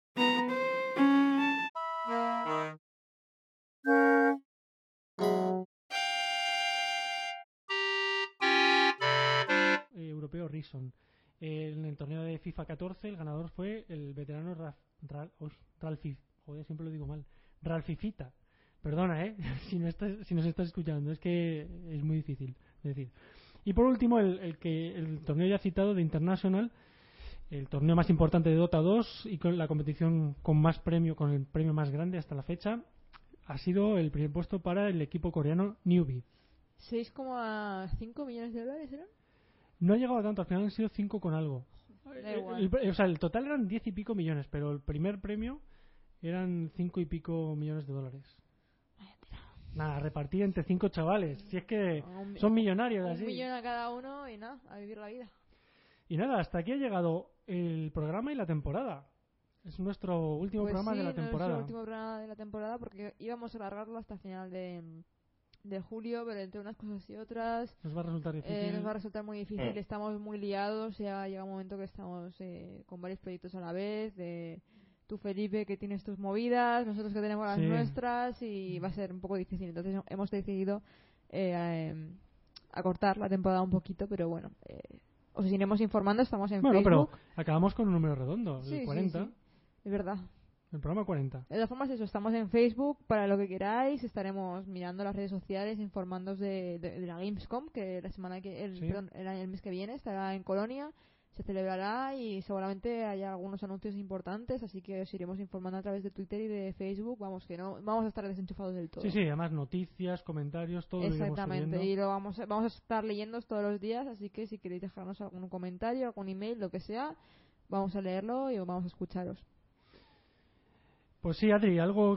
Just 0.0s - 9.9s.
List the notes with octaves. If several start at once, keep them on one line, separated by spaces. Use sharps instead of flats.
B3 A#5
C5
C#4
A5
E5 B5
A#3
D#3
C#4 A#4 F5 G6
E2 F#3 G#3 B5
F5 G5
G4 A#5
C#4 F4 G4 G5 G#5
C3 A4 D5 B5
G3 D4 F4 C5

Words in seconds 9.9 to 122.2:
eh, europeo Rison. En el torneo de FIFA 14 el ganador fue el veterano Raf, Ra- os- Ralfi, joder, siempre lo digo mal, Ralfifita. Perdona, ¿eh? si, no estás, si nos estás escuchando, es que es muy difícil decir. Y por último, el, el que, el torneo ya citado de International, el torneo más importante de Dota 2 y con la competición con más premio, con el premio más grande hasta la fecha, ha sido el primer puesto para el equipo coreano Newbie. 6,5 millones de dólares eran. No ha llegado a tanto, al final han sido 5 con algo. Da Eh, igual. el- o sea, el total eran 10 y pico millones, pero el primer premio eran 5 y pico millones de dólares. Nada, repartir entre 5 chavales. Si es que un son millonarios Un así. millón a cada uno y nada, a vivir la vida. Y nada, hasta aquí ha llegado el programa y la temporada. Es nuestro último Pues programa sí, de la no es temporada. el último programa de la temporada porque íbamos a alargarlo hasta final de, de julio, pero entre unas cosas y otras Nos va a resultar difícil. eh, nos va a resultar muy difícil. Mm. Estamos muy liados, ya llega un momento que estamos eh, con varios proyectos a la vez. De tú, Felipe, que tienes tus movidas, nosotros que tenemos las Sí. nuestras y va a ser un poco difícil. Entonces hemos decidido eh, eh, acortar la temporada un poquito, pero bueno. eh, os iremos informando, estamos en Bueno, Facebook. pero acabamos con un número redondo, Sí, el sí, 40. sí. Es verdad. El programa 40. De todas formas, eso, estamos en Facebook para lo que queráis. Estaremos mirando las redes sociales, informándoos de, de- de la Gamescom, que la semana que, el, Sí. perdón, el, el mes que viene estará en Colonia. Se celebrará y seguramente haya algunos anuncios importantes, así que os iremos informando a través de Twitter y de Facebook. Vamos, que no vamos a estar desenchufados del todo. Sí, sí, además noticias, comentarios, todo lo Exactamente, subiendo. y lo vamos a, vamos a estar leyendo todos los días, así que si queréis dejarnos algún comentario, algún email, lo que sea, vamos a leerlo y vamos a escucharos. Pues sí, Adri, ¿algo